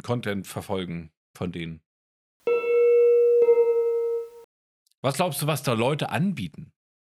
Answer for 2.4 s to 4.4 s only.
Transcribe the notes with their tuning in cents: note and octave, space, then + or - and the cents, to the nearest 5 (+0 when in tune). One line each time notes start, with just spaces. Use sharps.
A#4 +35
A#4 +0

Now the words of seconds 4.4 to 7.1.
Was glaubst du, was da Leute anbieten,